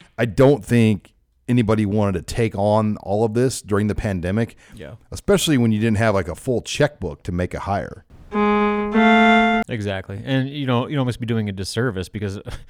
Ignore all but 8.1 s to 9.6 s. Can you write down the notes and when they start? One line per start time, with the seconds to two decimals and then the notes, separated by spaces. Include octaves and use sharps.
8.33 G#3
8.93 A3 F5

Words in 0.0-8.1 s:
I don't think anybody wanted to take on all of this during the pandemic. Yeah. especially when you didn't have like a full checkbook to make a hire.